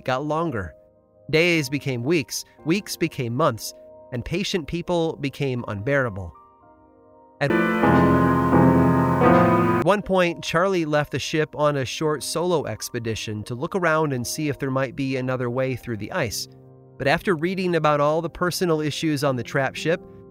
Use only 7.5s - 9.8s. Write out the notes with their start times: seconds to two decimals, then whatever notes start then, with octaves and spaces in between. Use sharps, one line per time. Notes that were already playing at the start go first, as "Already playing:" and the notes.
Already playing: F3 A3 E4 B4 D5
7.82 F2 C3 E3 G#3
8.52 F2 C3 E3 G#3
9.21 A2 F3 B3